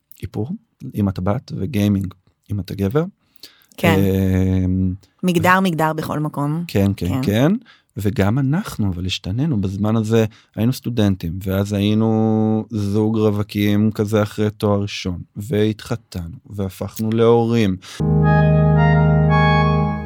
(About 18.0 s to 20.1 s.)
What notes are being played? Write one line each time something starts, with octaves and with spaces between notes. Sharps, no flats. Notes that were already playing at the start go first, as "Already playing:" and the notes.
Already playing: D#2 D#3 G#3
D#5 G#5
F5 A#5
G#5 C#6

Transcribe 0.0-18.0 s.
איפור אם אתה בת וגיימינג אם אתה גבר. כן. אמ, מגדר מגדר בכל מקום. כן כן כן. וגם אנחנו אבל השתננו. בזמן הזה היינו סטודנטים ואז היינו זוג רווקים כזה אחרי תואר ראשון והתחתנו והפכנו להורים